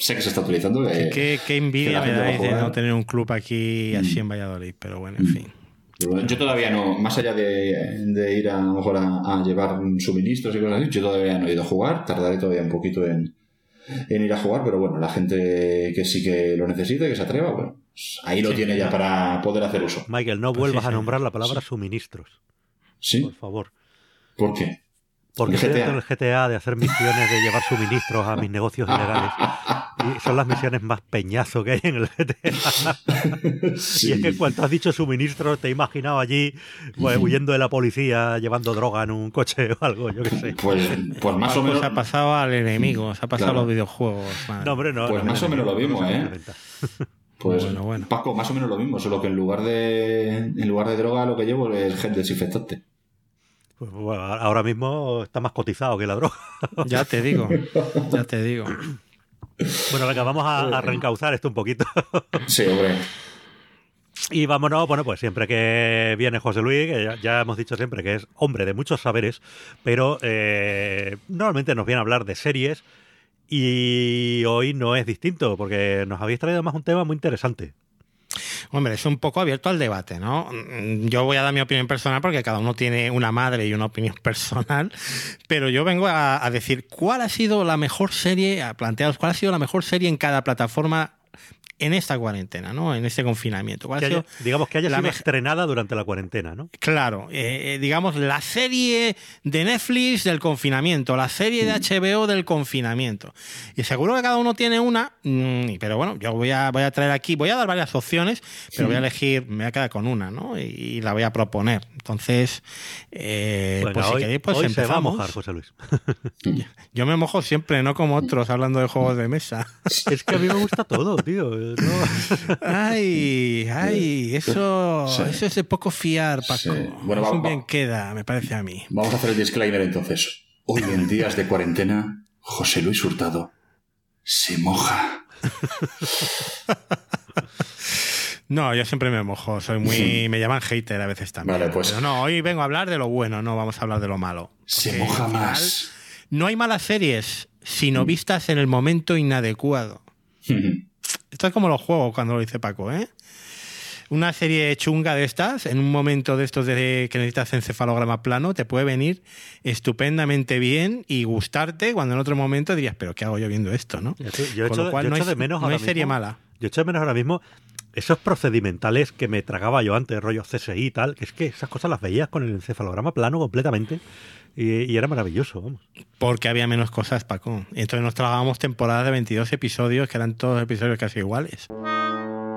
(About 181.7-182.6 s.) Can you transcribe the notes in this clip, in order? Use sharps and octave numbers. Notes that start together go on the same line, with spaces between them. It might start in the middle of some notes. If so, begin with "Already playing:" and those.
Already playing: A2
D#4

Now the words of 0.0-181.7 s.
Sé que se está utilizando. eh, Qué, qué que envidia me dais de no tener un club aquí así Mm. en Valladolid, pero bueno, en fin. Bueno, yo todavía no, más allá de, de ir a, a lo mejor a, a llevar suministros y cosas así, yo todavía no he ido a jugar. Tardaré todavía un poquito en, en ir a jugar, pero bueno, la gente que sí que lo necesite, que se atreva, bueno, pues ahí lo Sí, tiene ya para poder hacer uso. Michael, no Pues vuelvas sí, a nombrar la palabra suministros, ¿Sí? por favor. ¿Por qué? Porque El estoy GTA. dentro del GTA de hacer misiones de llevar suministros a mis negocios ilegales. Y son las misiones más peñazo que hay en el GTA. Y es que cuando has dicho suministros, te he imaginado allí pues, huyendo de la policía, llevando droga en un coche o algo, yo qué sé. Pues, pues más o Paco menos. se ha pasado al enemigo, se ha pasado Claro. a los videojuegos. madre. No, hombre, no. Pues no, más no, o menos no, lo mismo, ¿eh? Pues, Bueno, bueno. Paco, más o menos lo mismo, solo que en lugar de en lugar de droga lo que llevo es gel desinfectante. Pues, bueno, ahora mismo está más cotizado que la droga. Ya te digo, ya te digo. Bueno, venga, vamos a, a reencauzar esto un poquito. Sí, hombre. Y vámonos, bueno, pues siempre que viene José Luis, que ya, ya hemos dicho siempre que es hombre de muchos saberes, pero eh, normalmente nos viene a hablar de series y hoy no es distinto, porque nos habéis traído más un tema muy interesante. Hombre, es un poco abierto al debate, ¿no? Yo voy a dar mi opinión personal porque cada uno tiene una madre y una opinión personal, pero yo vengo a, decir cuál ha sido la mejor serie, a plantearos cuál ha sido la mejor serie en cada plataforma en esta cuarentena, ¿no? En este confinamiento. ¿Cuál Que ha haya- sido digamos que haya la sido estrenada durante la cuarentena, ¿no? Claro, eh, eh, digamos la serie de Netflix del confinamiento, la serie de HBO del confinamiento. Y seguro que cada uno tiene una, mm, pero bueno, yo voy a, voy a traer aquí, voy a dar varias opciones, pero voy a elegir, me voy a quedar con una, ¿no? Y, y la voy a proponer. Entonces, eh, Bueno, pues si queréis, pues hoy se va a empezamos. mojar, José Luis. Yo me mojo siempre, no como otros hablando de juegos de mesa. es que a mí me gusta todo, tío. No- Ay, ay, eso, Sí. eso es de poco fiar, Paco. Sí. Bueno, va- va- bien queda, me parece a mí. Vamos a hacer el disclaimer entonces. Hoy en días de cuarentena, José Luis Hurtado se moja. No, yo siempre me mojo, soy muy. me llaman hater a veces también. Vale, pues- Pero no, hoy vengo a hablar de lo bueno, no vamos a hablar de lo malo. Se moja final más. No hay malas series, Mm. sino vistas en el momento inadecuado. Esto es como los juegos cuando lo dice Paco, ¿eh? Una serie chunga de estas, en un momento de estos de que necesitas encefalograma plano, te puede venir estupendamente bien y gustarte cuando en otro momento dirías, pero ¿qué hago yo viendo esto, no? Yo Con echo, lo cual yo no echo hay- de menos no ahora hay serie mismo- mala. Yo echo de menos ahora mismo esos procedimentales que me tragaba yo antes, rollo CSI y tal, que es que esas cosas las veías con el encefalograma plano completamente y, y era maravilloso, vamos. Porque había menos cosas, Paco. Entonces nos tragábamos temporadas de 22 episodios, que eran todos episodios casi iguales.